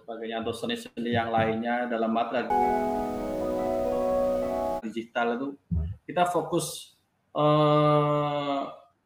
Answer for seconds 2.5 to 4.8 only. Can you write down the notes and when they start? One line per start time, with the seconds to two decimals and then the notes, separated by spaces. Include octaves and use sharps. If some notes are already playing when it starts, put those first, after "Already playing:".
Already playing: B2 G#3 F#5 G#5
2.63 D#4 E5
2.89 D#4
3.15 F#3
3.40 B3
3.59 E5
3.65 F#3 D#5
3.84 B4
3.91 F#3 C#5
4.17 D#4 D#5
4.35 F#5
4.42 C#4 E5